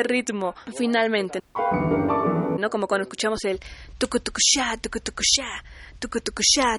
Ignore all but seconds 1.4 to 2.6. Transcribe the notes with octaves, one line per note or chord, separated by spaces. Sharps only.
B4 F5 G5 B5 C#6
G1 D#2 E3 C#7
A#3 C#4 D4 E4 G4 A#4
D5 E5 A5 C#6 D6
E3 B3 E4 A4 B4
F#2 E3